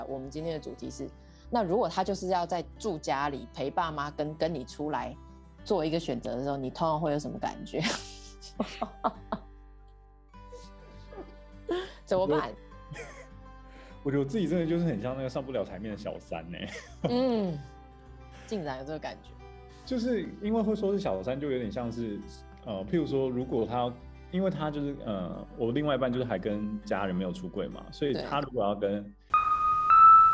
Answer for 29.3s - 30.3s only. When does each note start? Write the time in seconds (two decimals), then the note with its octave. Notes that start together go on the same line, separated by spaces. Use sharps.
29.34 D#6
29.90 E6